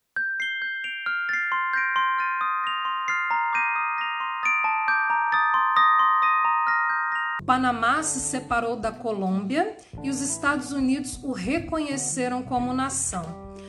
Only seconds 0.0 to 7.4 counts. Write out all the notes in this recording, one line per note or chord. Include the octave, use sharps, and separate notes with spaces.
G6
C7 G7
G6
D7 F7
F6
A6 C7
C6
G6 A#6 D7
C6
F6 A6 D#7
D#6
A#6 F7
C6
F6 A6 C7
A#5
D6 G6 A#6 D#7
D#6
A#6 F7
C6
D#6 A6 D7
A5
D6 G6 D7
A#5
D#6 A6
C6
D#6 A#6
C6
D#6 A#6 D#7
A#5
F6 A#6
G6
A#6 F7